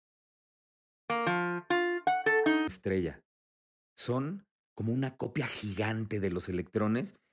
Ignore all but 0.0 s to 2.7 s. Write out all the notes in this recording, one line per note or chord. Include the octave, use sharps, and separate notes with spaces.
A#3
F3
F4
F#5
A4
D#4